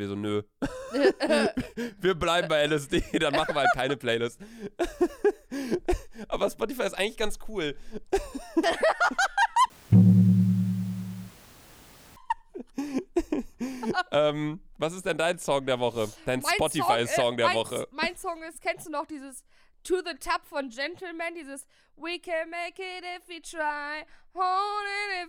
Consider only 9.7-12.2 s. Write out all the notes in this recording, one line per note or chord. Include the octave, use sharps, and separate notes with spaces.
A2 F3 F#3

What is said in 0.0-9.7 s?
wir so, nö. wir bleiben bei LSD, dann machen wir halt keine Playlist. aber Spotify ist eigentlich ganz cool.